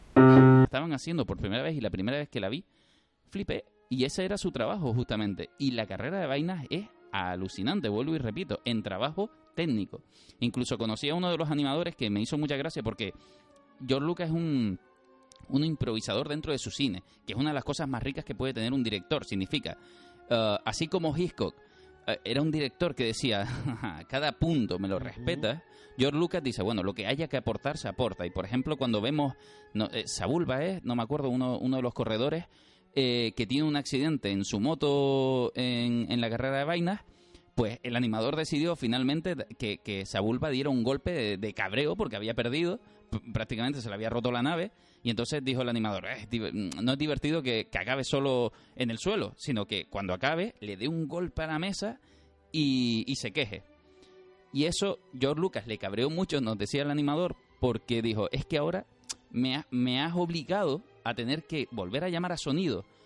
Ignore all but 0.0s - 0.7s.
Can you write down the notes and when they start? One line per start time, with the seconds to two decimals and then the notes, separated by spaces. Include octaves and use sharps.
0.16 C3
0.36 C3